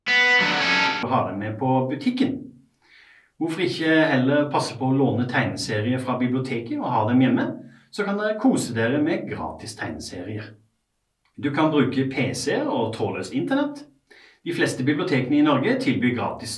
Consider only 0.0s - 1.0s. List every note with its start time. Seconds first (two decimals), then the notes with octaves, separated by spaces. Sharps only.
0.08 B3
0.40 D3 F#3
0.60 C#4 A4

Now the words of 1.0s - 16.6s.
du har dem med på butikken. Hvorfor ikke heller passe på å låne tegneserier fra biblioteket og ha dem hjemme? Så kan dere kose dere med gratis tegneserier. Du kan bruke PC og trådløst internett. De fleste bibliotekene i Norge tilbyr gratis